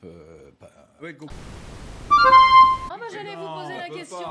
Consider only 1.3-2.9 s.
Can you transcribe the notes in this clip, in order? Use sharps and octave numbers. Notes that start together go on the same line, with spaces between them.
D6
F6
C5
C6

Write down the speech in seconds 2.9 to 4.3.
j'allais vous poser la question.